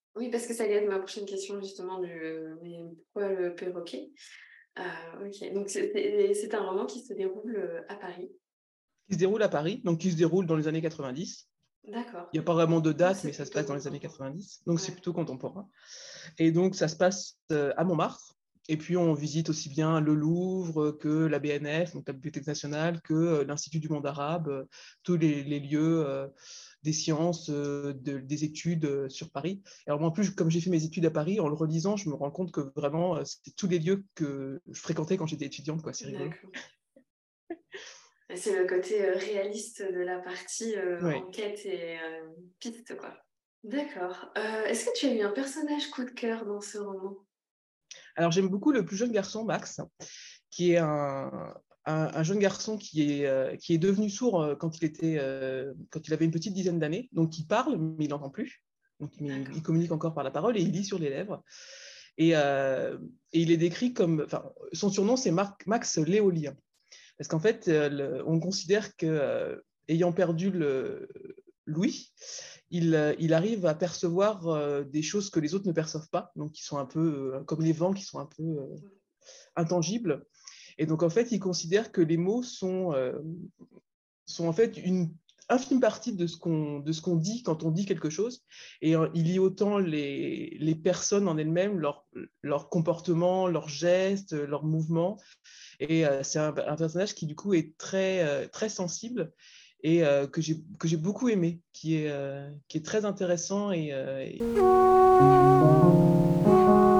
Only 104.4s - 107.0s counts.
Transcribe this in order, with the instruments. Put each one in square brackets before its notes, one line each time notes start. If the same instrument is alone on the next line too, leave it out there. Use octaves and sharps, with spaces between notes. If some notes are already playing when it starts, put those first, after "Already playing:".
Already playing: [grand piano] A#3
[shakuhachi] G#4
F#4
[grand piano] C#3
C#3
D#3
F3
[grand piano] G#3 [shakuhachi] F#4
[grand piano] G#3